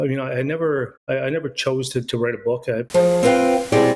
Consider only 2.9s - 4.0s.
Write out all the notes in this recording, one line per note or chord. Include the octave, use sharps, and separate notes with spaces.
F3 G#4
C4 F4 B4 D#5 F5 G5
B2 E3 G3 G#3 C4 D5